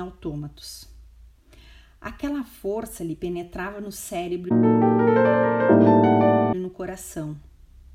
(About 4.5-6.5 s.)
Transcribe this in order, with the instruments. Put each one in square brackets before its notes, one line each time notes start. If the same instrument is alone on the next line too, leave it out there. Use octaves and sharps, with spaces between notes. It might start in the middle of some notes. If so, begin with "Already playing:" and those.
Already playing: [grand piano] A#2 F#3 A#3 [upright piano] D#4
[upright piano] A4
G4
A#4
A4
C5
D5
C5
A#4
C5
[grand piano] A2 G3 A#3 D#4
[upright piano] A5
F#5
D5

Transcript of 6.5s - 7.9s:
e no coração.